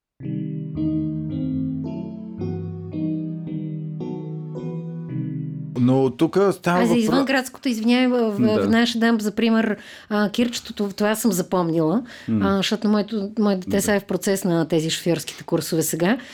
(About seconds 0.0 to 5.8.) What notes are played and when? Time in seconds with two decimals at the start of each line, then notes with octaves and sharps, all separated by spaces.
0.20 C3 D#3 G3
0.75 E2 D#3 A3 D#4
1.29 F#2 D#3 A3 C4
1.84 F#3 A3 E4 A4
2.38 G2 E3 B3 F#4
2.92 E3 G3 B3 D#4
3.47 D#3 G3 B3
4.00 D#3 F#3 B3 F#4 A4
4.55 E3 B3 F#4 B4
5.09 C3 D#3 G3